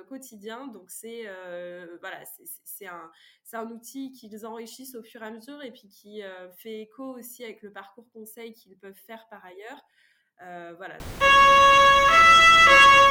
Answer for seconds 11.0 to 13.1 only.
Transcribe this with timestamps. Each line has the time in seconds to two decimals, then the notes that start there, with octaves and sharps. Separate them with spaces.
11.22 C#5
12.10 E5
12.69 C#5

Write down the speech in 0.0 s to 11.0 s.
quotidien. Donc c'est euh, voilà, un, un outil qu'ils enrichissent au fur et à mesure et puis qui fait écho aussi avec le parcours conseil qu'ils peuvent faire par ailleurs. voilà,